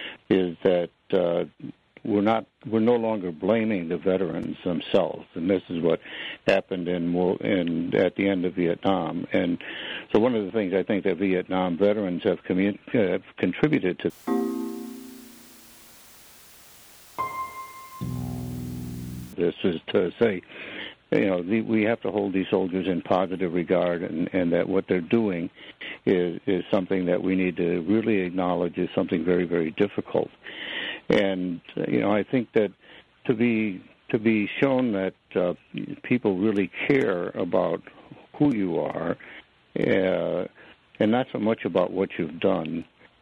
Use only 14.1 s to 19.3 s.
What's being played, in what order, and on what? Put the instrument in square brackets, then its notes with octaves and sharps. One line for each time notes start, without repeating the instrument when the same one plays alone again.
[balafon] A#3 C4 E4 G4
[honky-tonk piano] C6
[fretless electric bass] B1 E2